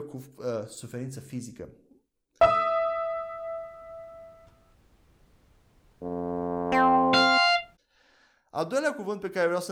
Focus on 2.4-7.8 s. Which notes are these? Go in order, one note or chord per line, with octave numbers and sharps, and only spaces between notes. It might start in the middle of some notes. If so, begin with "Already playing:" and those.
E5 D#6 E6
F2
C4 G5 C6
F5